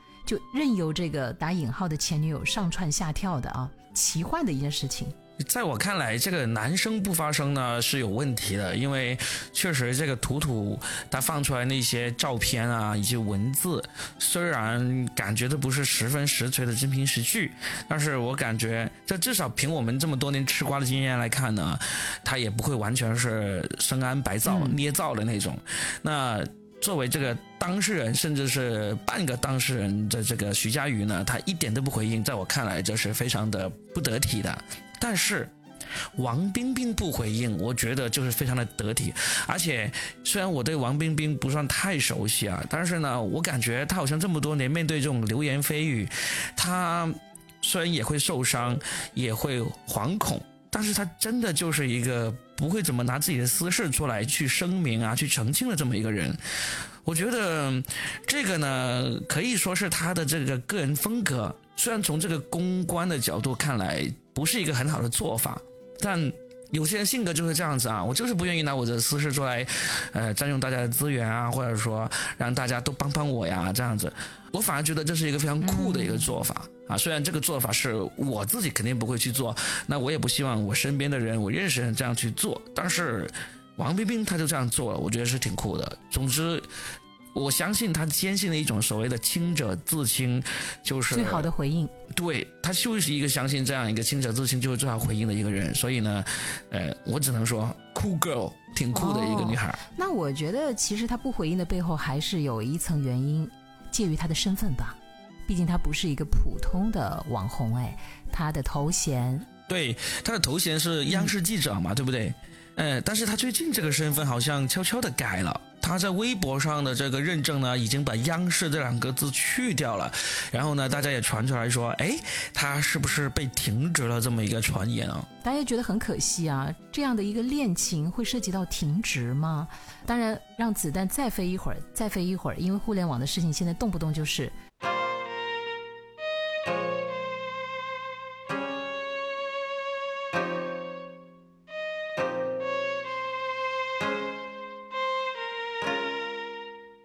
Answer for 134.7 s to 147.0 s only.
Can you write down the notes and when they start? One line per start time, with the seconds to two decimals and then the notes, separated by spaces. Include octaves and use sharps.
134.82 A#2 G3 A#3 F4 C5
135.28 A#4
136.20 D#5
136.66 A#2 F3 G#3 C#5
137.12 C5
138.49 G3 C#4 G#4 C#5
140.33 F3 C4 D#4 G4
141.70 D#5
142.17 A#2 F3 C4 D#4 G4
142.63 C#5
143.08 C5
144.01 G#3 C#4 G#4
144.92 C5
145.38 A#4
145.82 G#3 C#4 F4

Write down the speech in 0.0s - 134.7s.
就任由这个打引号的前女友上蹿下跳的啊，奇幻的一件事情。在我看来，这个男生不发声呢是有问题的，因为确实这个图图他放出来那些照片啊以及文字，虽然感觉都不是十分实锤的真凭实据，但是我感觉这至少凭我们这么多年吃瓜的经验来看呢，他也不会完全是深谙白造捏造的那种。那作为这个当事人，甚至是半个当事人的这个徐佳瑜呢，他一点都不回应，在我看来这是非常的不得体的。但是王冰冰不回应，我觉得就是非常的得体。而且虽然我对王冰冰不算太熟悉啊，但是呢，我感觉她好像这么多年面对这种流言蜚语，她虽然也会受伤，也会惶恐，但是她真的就是一个不会怎么拿自己的私事出来去声明啊、去澄清的这么一个人。我觉得这个呢，可以说是她的这个个人风格。虽然从这个公关的角度看来，不是一个很好的做法，但有些人性格就是这样子啊，我就是不愿意拿我的私事出来，呃，占用大家的资源啊，或者说让大家都帮帮我呀，这样子，我反而觉得这是一个非常酷的一个做法啊。虽然这个做法是我自己肯定不会去做，那我也不希望我身边的人、我认识人这样去做，但是王冰冰他就这样做了，我觉得是挺酷的。总之。我相信他坚信的一种所谓的清者自清，就是最好的回应。对他就是一个相信这样一个清者自清就是最好回应的一个人。所以呢，呃，我只能说酷 girl，挺酷的一个女孩。那我觉得其实他不回应的背后还是有一层原因，介于他的身份吧。毕竟他不是一个普通的网红，哎，他的头衔。对，他的头衔是央视记者嘛，对不对？呃，但是他最近这个身份好像悄悄的改了。他在微博上的这个认证呢，已经把央视这两个字去掉了。然后呢，大家也传出来说，哎，他是不是被停职了？这么一个传言啊？大家觉得很可惜啊，这样的一个恋情会涉及到停职吗？当然，让子弹再飞一会儿，再飞一会儿，因为互联网的事情现在动不动就是